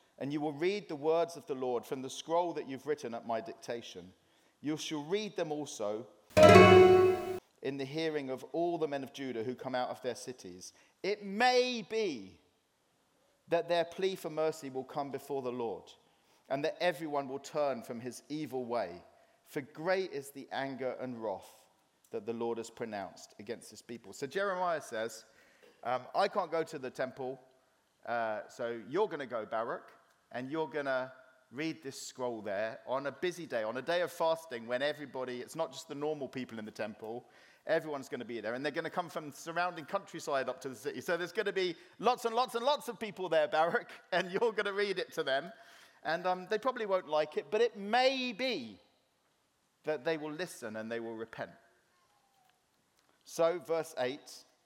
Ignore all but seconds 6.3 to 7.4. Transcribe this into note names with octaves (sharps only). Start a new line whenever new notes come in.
D#4
E4
G#4
F#4